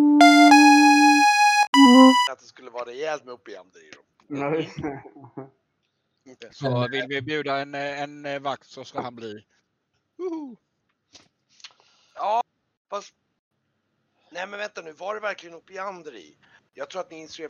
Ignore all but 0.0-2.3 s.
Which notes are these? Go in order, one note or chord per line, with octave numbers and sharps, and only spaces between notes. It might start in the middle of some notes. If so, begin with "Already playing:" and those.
Already playing: D4
F5
G#5
C#4 B5
B3
C4